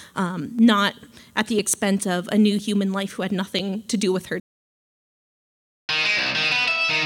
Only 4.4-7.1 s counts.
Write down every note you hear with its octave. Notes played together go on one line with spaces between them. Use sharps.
D#3
G#3
C2
D#3
B3
E5
D#3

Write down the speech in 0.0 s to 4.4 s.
um, not at the expense of a new human life who had nothing to do with her